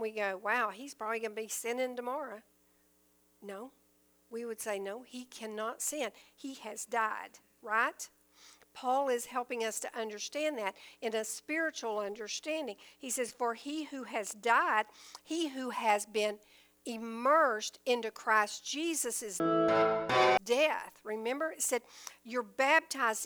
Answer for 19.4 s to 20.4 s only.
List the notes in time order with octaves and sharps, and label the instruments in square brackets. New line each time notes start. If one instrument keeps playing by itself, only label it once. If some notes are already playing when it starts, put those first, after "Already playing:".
Already playing: [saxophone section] E3 A3 E4
[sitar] A2
[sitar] B2 [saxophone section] G3 C4 F#4 C5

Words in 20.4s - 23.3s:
death. Remember, it said, You're baptized